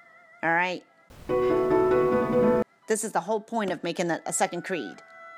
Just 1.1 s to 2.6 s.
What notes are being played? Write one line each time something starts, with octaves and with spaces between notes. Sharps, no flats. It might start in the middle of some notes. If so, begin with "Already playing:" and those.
B2 F#4 B4
B2 E4 A4
B2 E4 A4
B2 F#4 B4
A3 B3
B3
B2 B3
A3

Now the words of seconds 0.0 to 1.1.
All right,